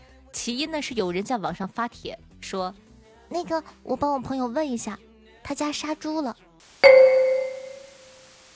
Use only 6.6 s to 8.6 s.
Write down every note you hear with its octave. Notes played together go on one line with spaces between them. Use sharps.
C5 C#5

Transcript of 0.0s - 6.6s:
起因呢是有人在网上发帖说，那个我帮我朋友问一下，他家杀猪了，